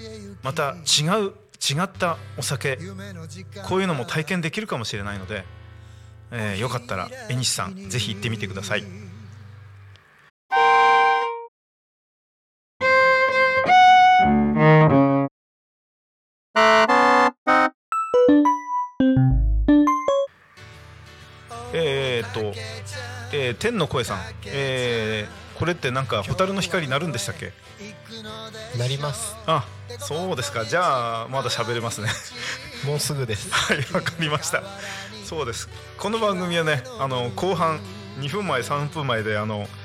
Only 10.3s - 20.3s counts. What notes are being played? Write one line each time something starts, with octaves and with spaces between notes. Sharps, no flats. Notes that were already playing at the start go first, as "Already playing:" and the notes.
A#4 G5 C6
C5
C5
F#5
D2
D#3
C#3
A3 E5 A#5 C6 D6 F#6
B3 C#4 A5 C6
C4 D#4 D#5 F#5
E6
B4
D4
B5
C4
C3
G#1
D4
C6
C#5